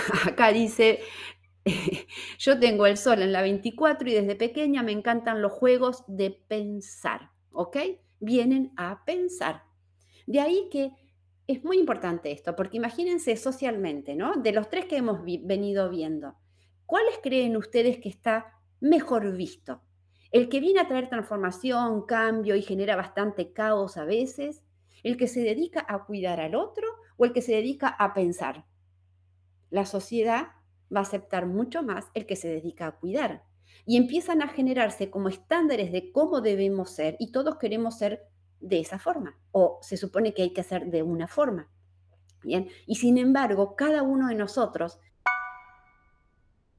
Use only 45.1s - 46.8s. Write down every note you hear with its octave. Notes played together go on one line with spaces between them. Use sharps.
F#5 B5 D6 F#6 C#7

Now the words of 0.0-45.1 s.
acá dice, Yo tengo el sol en la 24 y desde pequeña me encantan los juegos de pensar, ¿ok? Vienen a pensar. De ahí que es muy importante esto, porque imagínense socialmente, ¿no? De los tres que hemos venido viendo, ¿cuáles creen ustedes que está mejor visto? ¿El que viene a traer transformación, cambio y genera bastante caos a veces? ¿El que se dedica a cuidar al otro o el que se dedica a pensar? La sociedad va a aceptar mucho más el que se dedica a cuidar. Y empiezan a generarse como estándares de cómo debemos ser y todos queremos ser de esa forma o se supone que hay que ser de una forma. Bien, y sin embargo, cada uno de nosotros